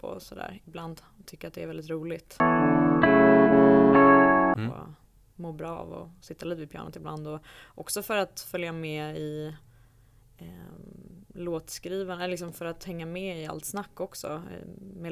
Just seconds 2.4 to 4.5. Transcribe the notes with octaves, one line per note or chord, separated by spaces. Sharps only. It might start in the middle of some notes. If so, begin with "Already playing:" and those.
Already playing: E3 B3 E4 A4 C#5
D3
C#3 F#3 A3 E4
C#3
F#3 C#4 E4 A4 C#5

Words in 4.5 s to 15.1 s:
Mm. och mår bra av att sitta lite vid pianot ibland. Och också för att följa med i låtskrivarna, eller liksom för att hänga med i allt snack också. Eh, Med